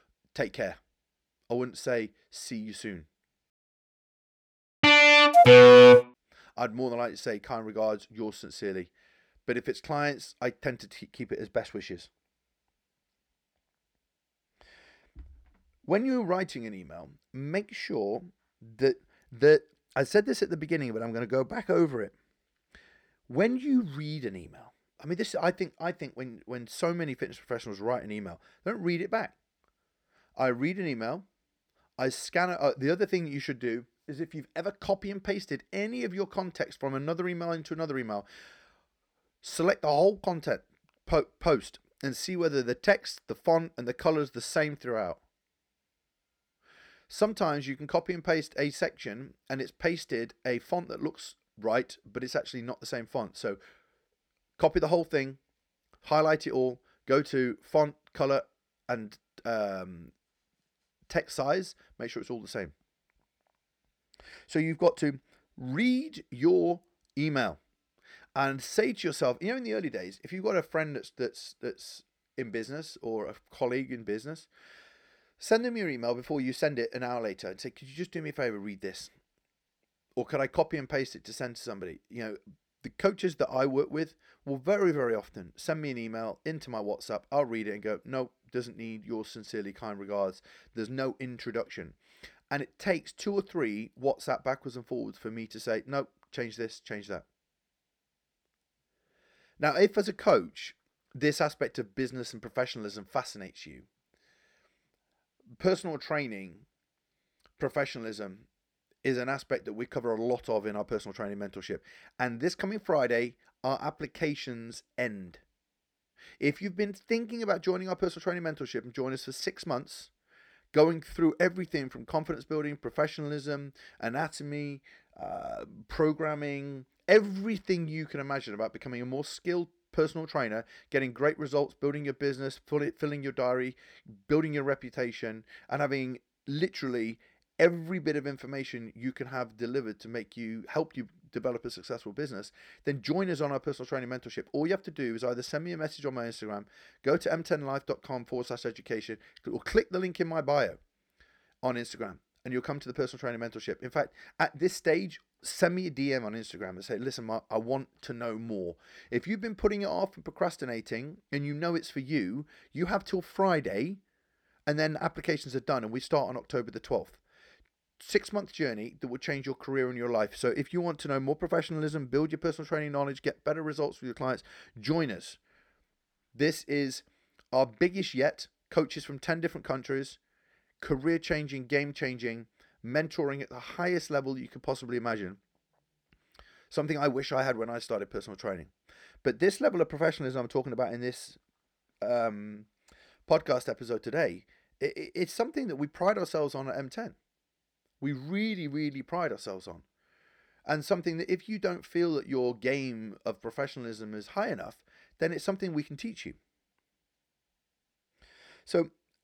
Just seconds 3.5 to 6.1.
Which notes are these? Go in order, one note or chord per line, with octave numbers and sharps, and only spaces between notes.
D4
F5
B2 B4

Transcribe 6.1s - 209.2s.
I'd more than likely say kind regards, yours sincerely. But if it's clients, I tend to t- keep it as best wishes. When you're writing an email, make sure that that I said this at the beginning, but I'm going to go back over it. When you read an email, I mean, this I think I think when when so many fitness professionals write an email, they don't read it back. I read an email, I scan it. Uh, the other thing you should do is if you've ever copy and pasted any of your context from another email into another email, select the whole content po- post and see whether the text, the font, and the colors the same throughout. Sometimes you can copy and paste a section and it's pasted a font that looks right, but it's actually not the same font. So copy the whole thing, highlight it all, go to font, color, and um, text size, make sure it's all the same. So you've got to read your email and say to yourself, you know, in the early days, if you've got a friend that's that's that's in business or a colleague in business, send them your email before you send it an hour later and say, could you just do me a favor, read this? Or could I copy and paste it to send to somebody? You know, the coaches that I work with will very, very often send me an email into my WhatsApp. I'll read it and go, no, doesn't need your sincerely kind regards. There's no introduction. And it takes two or three WhatsApp backwards and forwards for me to say, nope, change this, change that. Now, if as a coach, this aspect of business and professionalism fascinates you, personal training, professionalism is an aspect that we cover a lot of in our personal training mentorship. And this coming Friday, our applications end. If you've been thinking about joining our personal training mentorship and join us for six months, going through everything from confidence building, professionalism, anatomy, uh, programming, everything you can imagine about becoming a more skilled personal trainer, getting great results, building your business, filling your diary, building your reputation, and having literally every bit of information you can have delivered to make you help you develop a successful business, then join us on our personal training mentorship. All you have to do is either send me a message on my Instagram, go to m10life.com forward slash education, or click the link in my bio on Instagram, and you'll come to the personal training mentorship. In fact, at this stage, send me a DM on Instagram and say, listen, Mark, I want to know more. If you've been putting it off and procrastinating and you know it's for you, you have till Friday and then applications are done and we start on October the 12th six month journey that will change your career and your life. So if you want to know more professionalism, build your personal training knowledge, get better results with your clients, join us. This is our biggest yet. Coaches from 10 different countries, career changing, game changing, mentoring at the highest level you could possibly imagine. Something I wish I had when I started personal training. But this level of professionalism I'm talking about in this um, podcast episode today, it, it's something that we pride ourselves on at M10 we really, really pride ourselves on. And something that if you don't feel that your game of professionalism is high enough, then it's something we can teach you. So